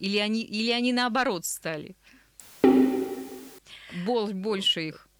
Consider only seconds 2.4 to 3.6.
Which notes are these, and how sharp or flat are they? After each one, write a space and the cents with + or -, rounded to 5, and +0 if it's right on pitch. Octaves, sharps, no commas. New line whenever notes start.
C4 +0 F#4 +40